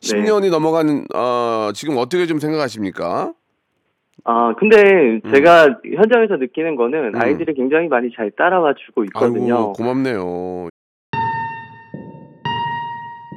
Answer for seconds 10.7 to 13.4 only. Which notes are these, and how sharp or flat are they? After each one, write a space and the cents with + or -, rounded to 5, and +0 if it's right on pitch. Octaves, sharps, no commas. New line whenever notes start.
A#5 -40
A#5 +15